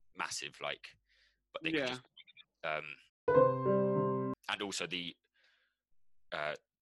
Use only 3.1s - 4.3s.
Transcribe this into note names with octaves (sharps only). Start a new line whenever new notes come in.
B4
C3 C5
G3
C3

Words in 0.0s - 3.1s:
massive, like, but they Yeah. can just, um,